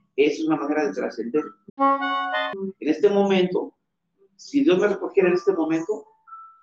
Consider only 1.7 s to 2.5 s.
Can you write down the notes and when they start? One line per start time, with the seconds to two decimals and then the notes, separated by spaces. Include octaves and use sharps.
1.80 C#4
2.01 F#5
2.33 D#5 A5 C6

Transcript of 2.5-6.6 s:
En este momento, si Dios me recogiera en este momento,